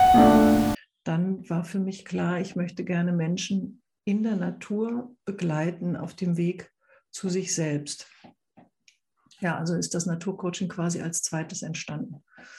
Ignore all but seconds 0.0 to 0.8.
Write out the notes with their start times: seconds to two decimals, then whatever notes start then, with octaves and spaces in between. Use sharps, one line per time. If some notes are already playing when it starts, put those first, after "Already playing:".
Already playing: F#5
0.14 A#2 A3 D4